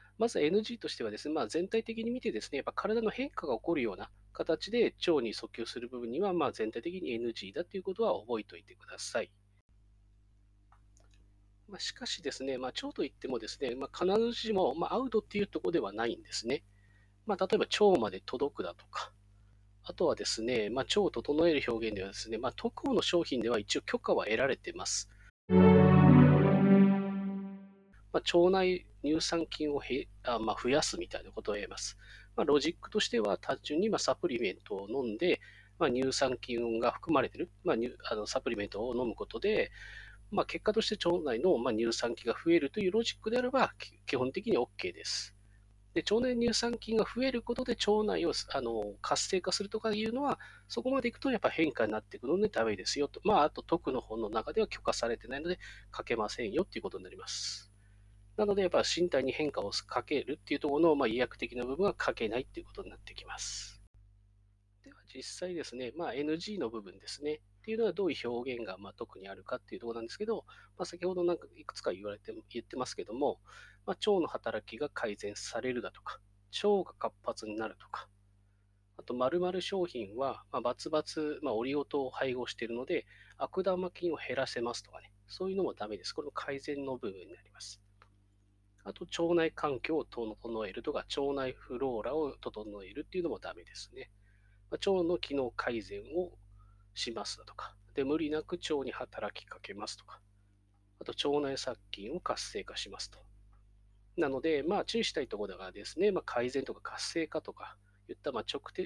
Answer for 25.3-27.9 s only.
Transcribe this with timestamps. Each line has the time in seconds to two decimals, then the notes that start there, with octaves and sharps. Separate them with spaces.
25.48 F#2 D3 F#3 A4
25.77 F#4
26.04 B3
26.33 G3
26.61 G3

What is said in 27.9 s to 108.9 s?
まあ、腸内乳酸菌をへあ、まあ、増やすみたいなことを言えます。まあ、ロジックとしては単純にまサプリメントを飲んで、まあ、乳酸菌が含まれている、まあ、あのサプリメントを飲むことで、まあ、結果として腸内のま乳酸菌が増えるというロジックであれば、基本的に OK です。で腸内乳酸菌が増えることで腸内をあの活性化するとかいうのは、そこまでいくとやっぱ変化になっていくのでダメですよと。まあ、あと特の本の中では許可されてないので書けませんよっていうことになります。なので、やっぱ身体に変化をかけるっていうところの、まあ、医薬的な部分は書けないっていうことになってきます。では、実際ですね、まあ、NG の部分ですね。っていうのはどういう表現がま特にあるかっていうところなんですけど、まあ、先ほどなんかいくつか言われて、言ってますけども、ま、腸の働きが改善されるだとか、腸が活発になるとか、あと、〇〇商品は、まあ、バツバツ、まあ、オリゴ糖を配合しているので、悪玉菌を減らせますとかね、そういうのもダメです。これも改善の部分になります。あと、腸内環境を整えるとか、腸内フローラを整えるっていうのもダメですね。まあ、腸の機能改善をしますだとか、で、無理なく腸に働きかけますとか、あと、腸内殺菌を活性化しますと。なので、まあ、注意したいところがですね、まあ、改善とか活性化とか、いったま直